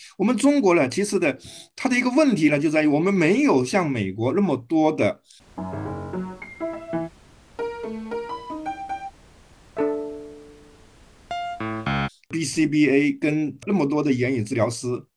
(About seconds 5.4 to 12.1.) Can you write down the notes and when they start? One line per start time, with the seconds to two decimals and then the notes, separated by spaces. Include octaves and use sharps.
5.57 F#2
5.73 G#1
5.85 F#1
6.13 F#3
6.42 C7
6.60 E4
6.73 E5
6.93 E3
7.59 A#4
7.83 A3
8.11 A#4
8.29 B5
8.50 D#4
8.66 G5
8.89 G5
9.77 D4 A4 E5
11.31 F5
11.60 A2
11.86 C#2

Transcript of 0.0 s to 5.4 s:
我们中国呢，其实的它的一个问题呢，就在于我们没有像美国那么多的